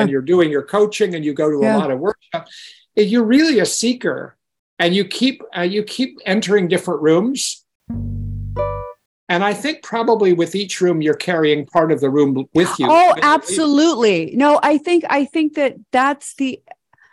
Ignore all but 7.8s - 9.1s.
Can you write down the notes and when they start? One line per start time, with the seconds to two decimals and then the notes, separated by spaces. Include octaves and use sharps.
7.90 G1 A#3
8.56 B4 D5